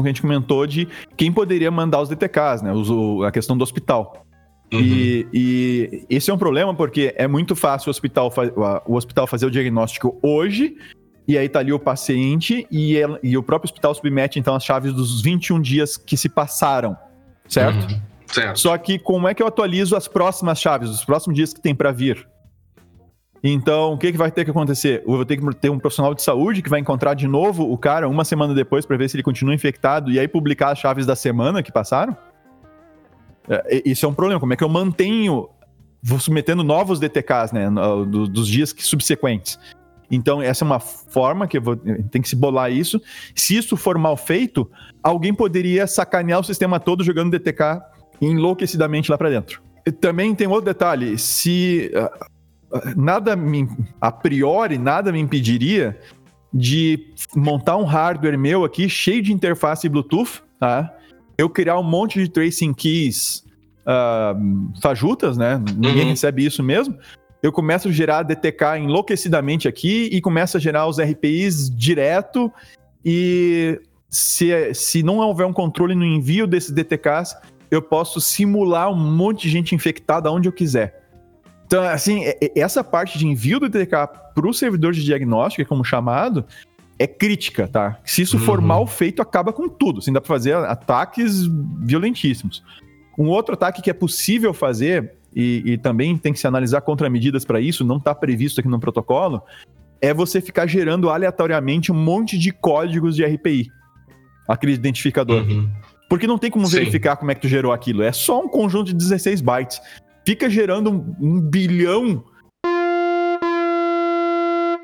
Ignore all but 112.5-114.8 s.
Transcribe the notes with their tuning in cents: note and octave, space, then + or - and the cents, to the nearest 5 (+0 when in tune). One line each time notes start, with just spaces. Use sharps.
F4 -10
F4 -40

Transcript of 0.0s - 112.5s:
que a gente comentou de quem poderia mandar os DTKs, né? Os, a questão do hospital. Uhum. E, e, esse é um problema porque é muito fácil o hospital, o hospital fazer o diagnóstico hoje, e aí tá ali o paciente, e, ele, e o próprio hospital submete então as chaves dos 21 dias que se passaram, certo? Uhum. Certo. Só que como é que eu atualizo as próximas chaves, os próximos dias que tem para vir? Então, o que, que vai ter que acontecer? Eu vou ter que ter um profissional de saúde que vai encontrar de novo o cara uma semana depois para ver se ele continua infectado e aí publicar as chaves da semana que passaram? É, isso é um problema. Como é que eu mantenho, vou submetendo novos DTKs, né, dos dias subsequentes? Então, essa é uma forma que vou, tem que se bolar isso. Se isso for mal feito, alguém poderia sacanear o sistema todo jogando DTK enlouquecidamente lá para dentro. Também tem outro detalhe: se nada me, a priori, nada me impediria de montar um hardware meu aqui cheio de interface Bluetooth, tá? Eu criar um monte de tracing keys uh, fajutas, né? Ninguém uhum. recebe isso mesmo. Eu começo a gerar DTK enlouquecidamente aqui e começo a gerar os RPIs direto. E se, se não houver um controle no envio desses DTKs, eu posso simular um monte de gente infectada onde eu quiser. Então, assim, essa parte de envio do DTK para o servidor de diagnóstico, é como chamado, é crítica, tá? Se isso uhum. for mal feito, acaba com tudo. Assim, dá para fazer ataques violentíssimos. Um outro ataque que é possível fazer, e, e também tem que se analisar contramedidas para isso, não está previsto aqui no protocolo, é você ficar gerando aleatoriamente um monte de códigos de RPI, aquele identificador. Uhum. Porque não tem como Sim. verificar como é que tu gerou aquilo. É só um conjunto de 16 bytes fica gerando um, um bilhão